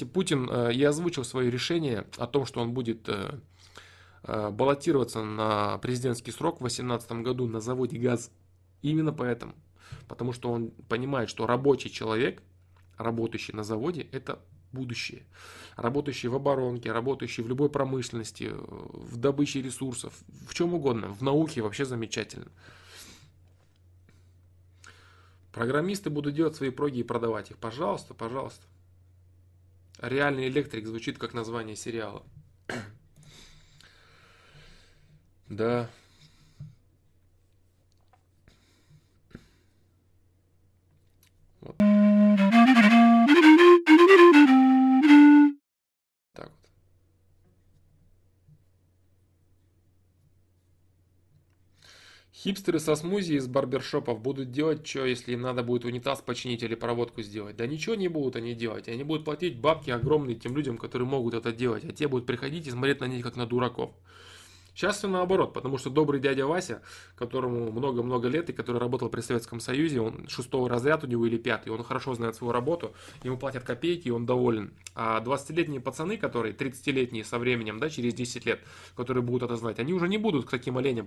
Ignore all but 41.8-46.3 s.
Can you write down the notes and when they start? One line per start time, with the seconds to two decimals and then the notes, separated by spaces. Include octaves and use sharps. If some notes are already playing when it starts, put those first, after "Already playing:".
Already playing: G#3
42.37 G3
42.51 A#3
42.66 C4
42.75 A#3
42.82 G#3
42.90 A#3
43.27 D4
43.35 F4
43.42 D#4
43.58 F4
43.87 D#4
43.98 F4
44.07 G4
44.17 F4
44.33 D4
44.47 C4
45.02 D#4
45.08 D4